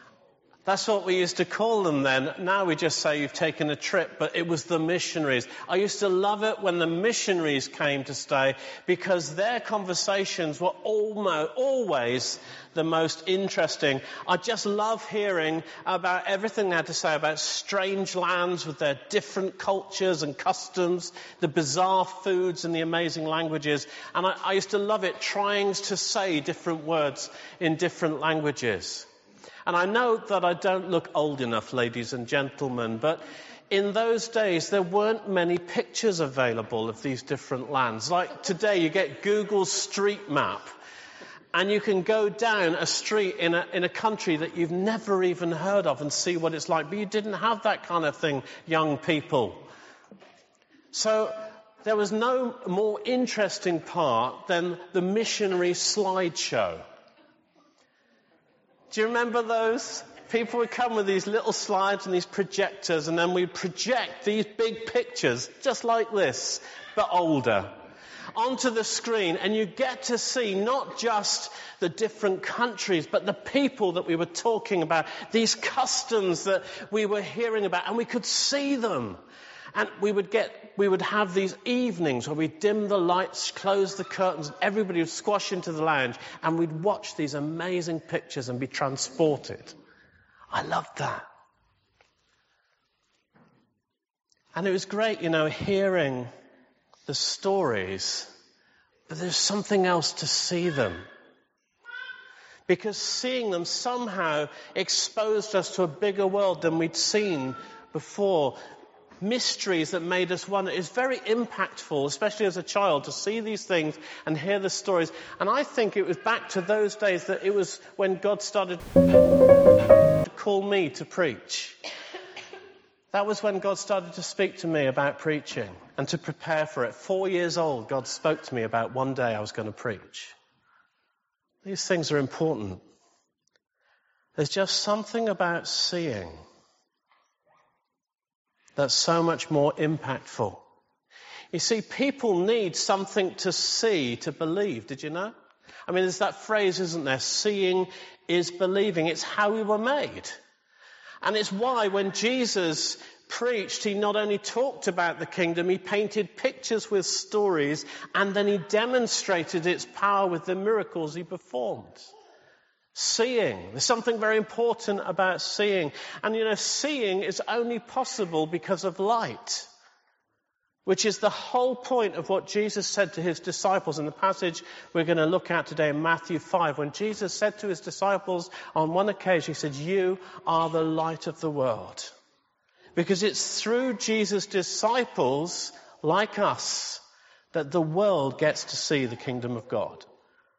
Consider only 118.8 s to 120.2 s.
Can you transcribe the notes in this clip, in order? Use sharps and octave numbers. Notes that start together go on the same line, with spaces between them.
F2 C#5
C5 D5
D5
F2 C#5
C5
C#5
G#2 C5 D5
C#5 D#5
D#3